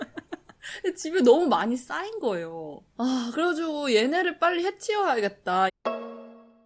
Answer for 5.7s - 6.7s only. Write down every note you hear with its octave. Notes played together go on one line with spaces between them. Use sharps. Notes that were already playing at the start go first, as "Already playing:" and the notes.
A#3 C#5 E5